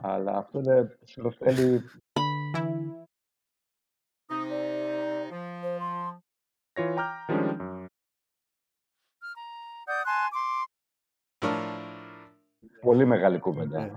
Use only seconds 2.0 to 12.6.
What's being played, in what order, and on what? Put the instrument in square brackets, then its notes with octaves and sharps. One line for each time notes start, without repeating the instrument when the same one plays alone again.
[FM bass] D3 [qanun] B5
[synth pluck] E3 E4
[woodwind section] C3 D#4 [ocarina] D#6
[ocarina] D5
[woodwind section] F3
[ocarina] C5
C6
[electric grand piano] E3 F4 C#5 A#6
G5 A#5 D6 F6 G6
D#3 F3 G3 G#3 C#4 D4
F#2
[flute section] F6
A#5
D5 F#5 D#6 G6
G#5 A5 C6 F#6
C6 D6
[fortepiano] A2 F3 D4 A#4 C#5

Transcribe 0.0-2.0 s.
Αλλά αυτό είναι, θέλει